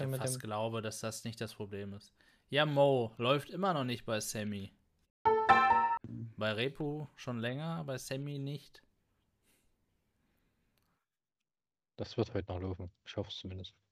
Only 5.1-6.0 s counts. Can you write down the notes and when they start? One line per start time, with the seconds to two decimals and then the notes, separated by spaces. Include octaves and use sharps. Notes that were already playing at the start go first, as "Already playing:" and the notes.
5.25 A4
5.49 G5 C6 E6 A6
5.70 A#5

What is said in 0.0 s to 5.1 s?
ich mit fast dem? glaube, dass das nicht das Problem ist. Ja, Mo, läuft immer noch nicht bei Sammy.